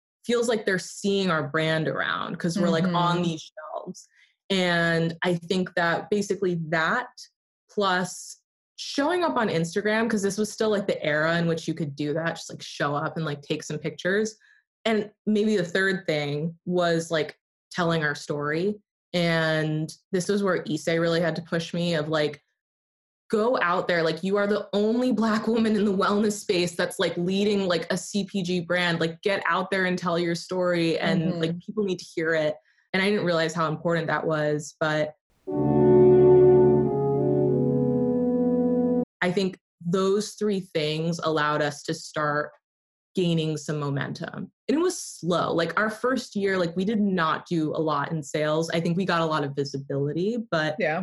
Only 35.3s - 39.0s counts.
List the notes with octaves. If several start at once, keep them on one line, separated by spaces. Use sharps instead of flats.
D2 C#3 F3 A3 D4 F#4
F2 C#3 G#3 F4 G#4
D4 F#4
B3
F2 F3 A3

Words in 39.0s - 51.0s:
I think those three things allowed us to start gaining some momentum. And it was slow. Like our first year, like we did not do a lot in sales. I think we got a lot of visibility, but Yeah.